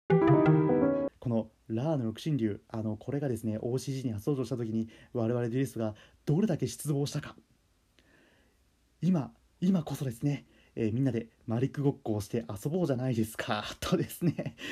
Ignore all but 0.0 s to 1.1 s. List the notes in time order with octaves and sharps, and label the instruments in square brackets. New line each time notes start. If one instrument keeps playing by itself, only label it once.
[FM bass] E3 [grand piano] G4
[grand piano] E4
[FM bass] C#3
[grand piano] D#4
[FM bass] D#3
[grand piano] B3
C#4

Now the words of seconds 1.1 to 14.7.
このラーの抑止流あのこれがですね OCG に初登場した時に我々デュエスが どれだけ失望したか。今今こそですねえー、みんなでマリックごっこをして遊ぼうじゃないですか。とですね。